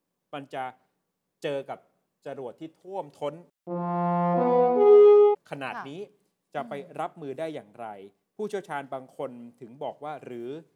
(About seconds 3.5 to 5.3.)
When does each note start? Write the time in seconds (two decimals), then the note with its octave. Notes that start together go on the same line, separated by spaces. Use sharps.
3.68 F3
4.37 B3
4.77 G#4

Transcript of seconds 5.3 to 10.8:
ขนาดนี้จะไปรับมือได้อย่างไรผู้เชี่ยวชาญบางคนถึงบอกว่าหรือ